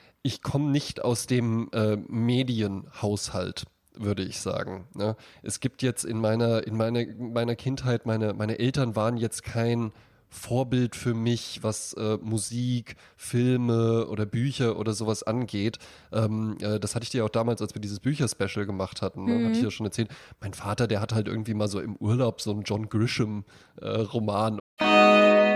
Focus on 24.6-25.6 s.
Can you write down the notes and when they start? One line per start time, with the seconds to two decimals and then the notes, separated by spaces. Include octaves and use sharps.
24.81 G#3 B3 D#4 F#4 D#5